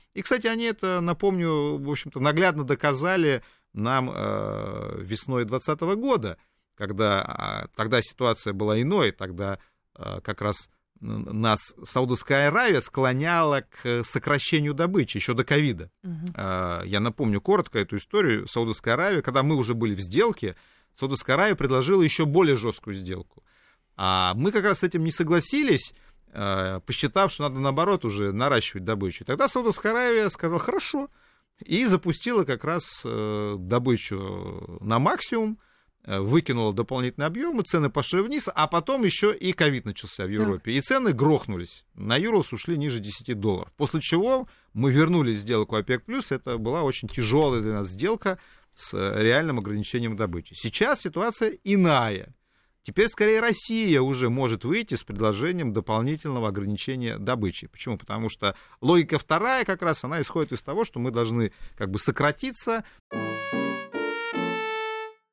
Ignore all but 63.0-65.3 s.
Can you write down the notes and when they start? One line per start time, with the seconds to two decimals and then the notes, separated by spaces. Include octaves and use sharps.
63.12 A2 E3 G3 C#5
63.52 C#3 G3 A#3 C#4 G4
63.93 A3 D4 F4 A4 A#4
64.33 F3 A#3 C#4 F4 A4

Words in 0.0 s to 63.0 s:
И, кстати, они это, напомню, в общем-то, наглядно доказали нам э, весной 2020 года, когда э, тогда ситуация была иной, тогда э, как раз нас Саудовская Аравия склоняла к сокращению добычи еще до ковида. Угу. Я напомню коротко эту историю. Саудовская Аравия, когда мы уже были в сделке, Саудовская Аравия предложила еще более жесткую сделку. А мы как раз с этим не согласились, а, посчитав, что надо наоборот уже наращивать добычу. Тогда Саудовская Аравия сказала, хорошо, и запустила как раз э, добычу на максимум, Э, выкинула дополнительный объем, и цены пошли вниз, а потом еще и ковид начался в Европе. Так. И цены грохнулись. На Юрос ушли ниже 10 долларов. После чего мы вернулись в сделку ОПЕК+, это была очень тяжелая для нас сделка с реальным ограничением добычи. Сейчас ситуация иная. Теперь, скорее, Россия уже может выйти с предложением дополнительного ограничения добычи. Почему? Потому что логика вторая как раз, она исходит из того, что мы должны как бы сократиться,